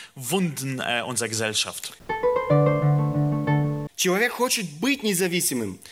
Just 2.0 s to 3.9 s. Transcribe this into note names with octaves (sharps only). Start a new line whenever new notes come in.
A4
B4
C5
D3 D5
A3 C5
D3
A3
D3
A3
D3 A4
A3